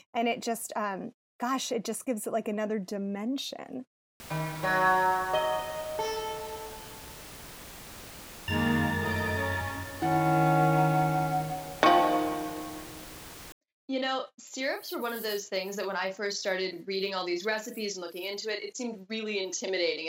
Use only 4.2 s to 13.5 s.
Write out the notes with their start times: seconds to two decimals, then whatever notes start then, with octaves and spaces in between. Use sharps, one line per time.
4.30 D#3
4.63 F#3
5.33 D#5
5.99 A4
8.48 F#2 D#3 G#3 A#3 A#5 A6
8.99 A2 D#5 D7
9.35 C#4
10.02 D#3 C#4 E4 F#5
11.83 D#3 F3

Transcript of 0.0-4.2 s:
And it just, um, gosh, it just gives it like another dimension.